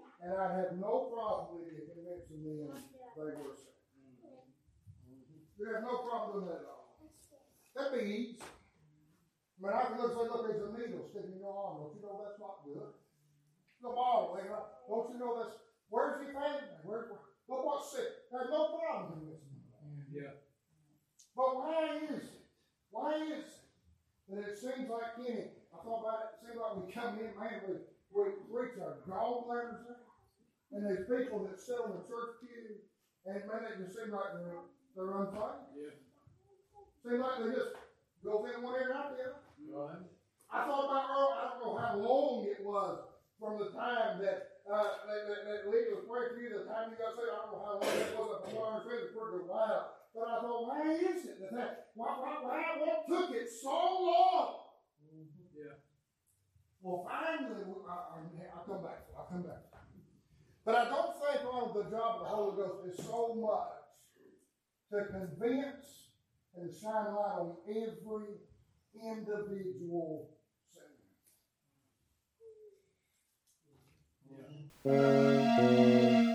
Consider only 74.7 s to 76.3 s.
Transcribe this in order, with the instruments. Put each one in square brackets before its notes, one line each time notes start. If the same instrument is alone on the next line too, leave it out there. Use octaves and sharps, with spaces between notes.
[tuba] C#3 [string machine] A#3 E5 F5
[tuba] B2